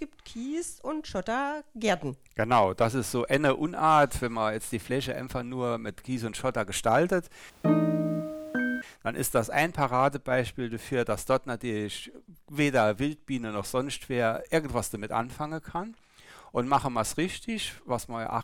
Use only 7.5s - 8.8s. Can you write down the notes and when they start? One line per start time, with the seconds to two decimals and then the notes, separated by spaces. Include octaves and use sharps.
7.64 E3 A3 D4 D#4 D#5
8.55 B3 G6 C#7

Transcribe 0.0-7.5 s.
gibt Kies- und Schottergärten. Genau, das ist so eine Unart, wenn man jetzt die Fläche einfach nur mit Kies und Schotter gestaltet,